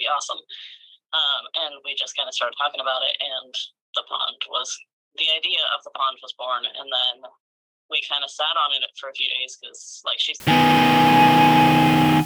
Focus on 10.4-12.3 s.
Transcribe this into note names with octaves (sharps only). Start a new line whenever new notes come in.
D#3 B3 G#5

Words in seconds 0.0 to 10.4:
be awesome. Um, and we just kind of started talking about it, and the pond was the idea of the pond was born, and then we kind of sat on it for a few days because like she's